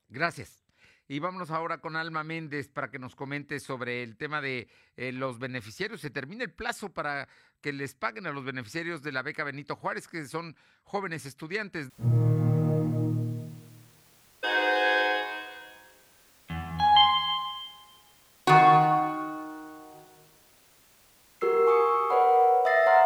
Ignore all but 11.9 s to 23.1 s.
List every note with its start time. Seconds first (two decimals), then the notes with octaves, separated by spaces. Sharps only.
12.01 A#2 D#3
14.44 D#4 F#4 G#4 B4 C5
16.50 E2
16.80 G#5
16.96 C6
18.47 D#3 F#4
21.41 F#4 G4 A#4 E6 C7
21.67 G#5 C#6 D#6 E6 C#7
22.10 A#4 B4 C#5 D5 F#5 B5
22.65 E5 D#6 E6 A6 A#6 C7
22.86 C#5 F#5 A#5 C6 F6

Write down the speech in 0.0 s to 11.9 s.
Gracias. Y vámonos ahora con Alma Méndez para que nos comente sobre el tema de eh, los beneficiarios. Se termina el plazo para que les paguen a los beneficiarios de la beca Benito Juárez, que son jóvenes estudiantes,